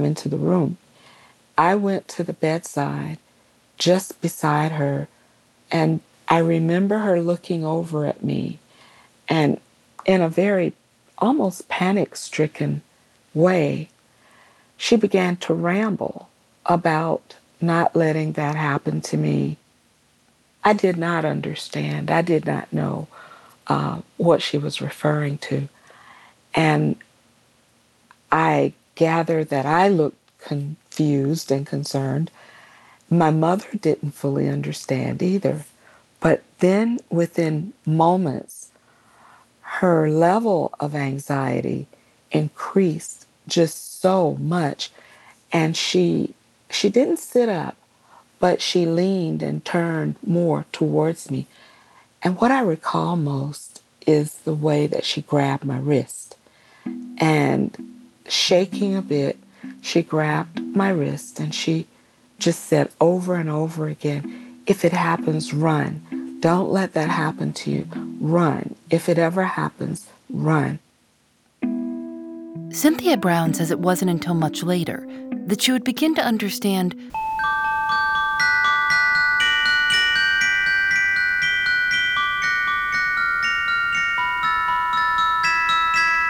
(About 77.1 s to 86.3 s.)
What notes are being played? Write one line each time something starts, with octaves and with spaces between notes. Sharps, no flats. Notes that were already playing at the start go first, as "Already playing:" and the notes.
A5
D6 G6
A5
D6 G6
D6
F#6 B6
D6
F#6 B6
F#6
A#6 D7 F#7
F#6
A#6 D7 F#7
G6
B6 D7
G6
B6 D7
F#6
B6 D7 G7
F#6
B6 D7 G7
D6
F#6 A#6 C#7
D6
F#6 A#6 C#7
F6
A#6 C#7 F7
F6
A#6 C#7 F7
B5
E6 A6
B5
E6 A6
E6
G#6 B6 E7
E6
G#6 B6 E7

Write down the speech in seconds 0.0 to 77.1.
into the room. I went to the bedside just beside her and I remember her looking over at me and in a very almost panic stricken way, she began to ramble about not letting that happen to me. I did not understand. I did not know uh, what she was referring to. And I gathered that I looked confused and concerned. My mother didn't fully understand either. But then within moments, her level of anxiety increased just so much. And she she didn't sit up, but she leaned and turned more towards me. And what I recall most is the way that she grabbed my wrist. And shaking a bit, she grabbed my wrist and she just said over and over again, if it happens, run. Don't let that happen to you. Run. If it ever happens, run. Cynthia Brown says it wasn't until much later that she would begin to understand